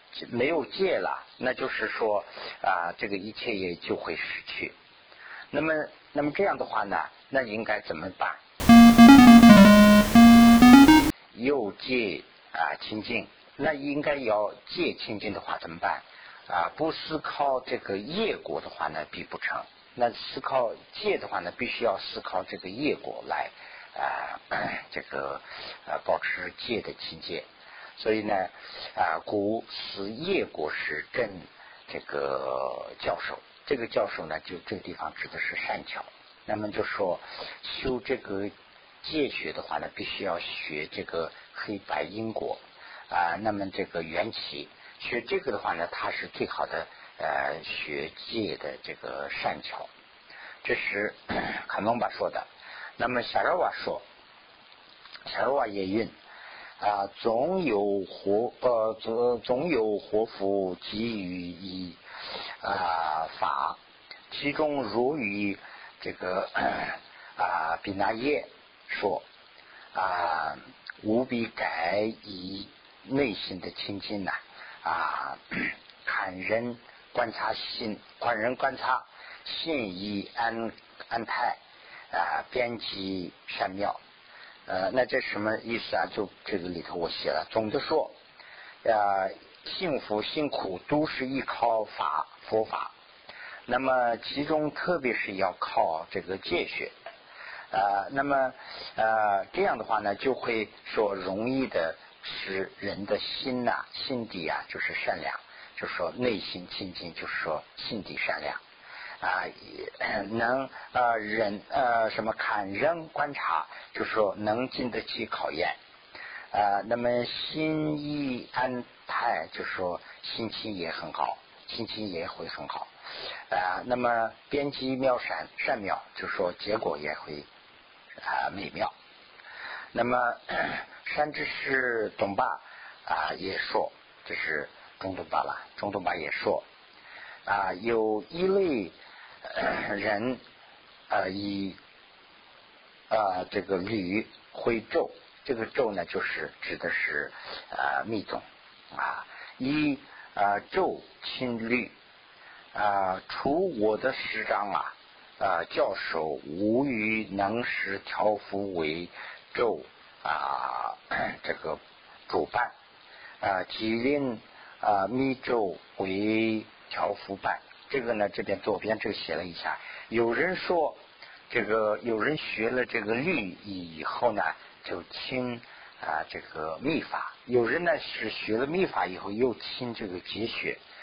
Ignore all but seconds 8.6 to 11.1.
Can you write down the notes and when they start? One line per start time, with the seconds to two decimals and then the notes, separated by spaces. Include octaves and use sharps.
8.69 A#3
8.99 A#3
9.09 C#4
9.18 B3
9.27 A#3
9.43 A#3
9.49 G#3
9.57 G3
9.65 G#3
10.15 A#3
10.62 B3
10.73 C#4
10.88 D#4